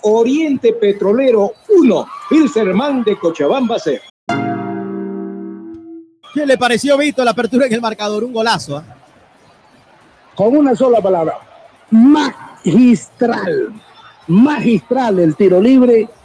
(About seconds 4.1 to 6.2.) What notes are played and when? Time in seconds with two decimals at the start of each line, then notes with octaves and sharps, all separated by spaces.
4.29 A#2 C#3 G3 E4 F5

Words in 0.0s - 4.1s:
Oriente Petrolero 1, Wilstermann de Cochabamba 0.